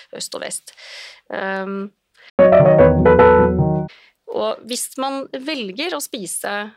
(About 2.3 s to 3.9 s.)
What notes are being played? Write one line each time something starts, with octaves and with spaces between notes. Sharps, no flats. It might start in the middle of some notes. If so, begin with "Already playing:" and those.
F#3 C#5 D#5
D5 E5
D#3
C#5 D#5
E2 B4 C#5
F#3
A4 B4
E2 A4 B4
F#3
D#3